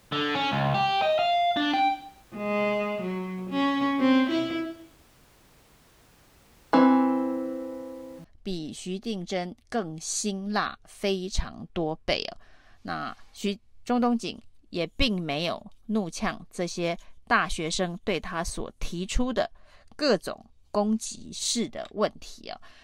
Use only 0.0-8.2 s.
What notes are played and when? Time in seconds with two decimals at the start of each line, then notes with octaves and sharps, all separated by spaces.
0.12 D3
0.35 C#4
0.52 C#2
0.74 G4
1.02 D#5
1.19 F5
1.57 D4
1.74 G5
2.37 G#3
3.02 F#3
3.50 C#4
3.99 C4
4.30 E4
6.73 E3 C4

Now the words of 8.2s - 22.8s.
比徐定祯更辛辣非常多倍哦。那徐中东锦也并没有怒呛这些大学生对他所提出的各种攻击式的问题啊。